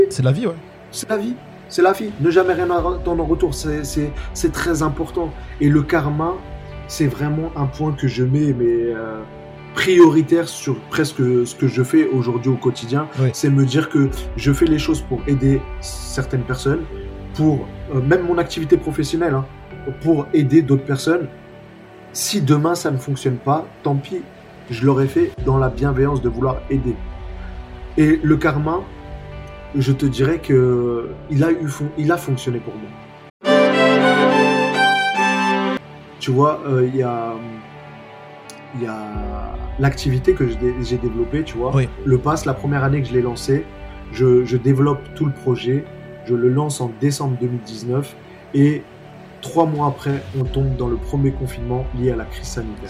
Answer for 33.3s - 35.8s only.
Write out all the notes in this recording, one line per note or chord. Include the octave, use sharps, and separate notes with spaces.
D3 G3 C4 D5
E5
F#5
A5
G5
G3 C4 A5